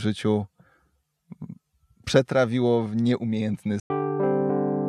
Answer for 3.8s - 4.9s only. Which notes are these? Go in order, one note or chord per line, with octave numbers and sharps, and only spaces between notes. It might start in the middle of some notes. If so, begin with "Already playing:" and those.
D3 G4
G3 C4
D3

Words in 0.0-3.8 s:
życiu przetrawiło w nieumiejętny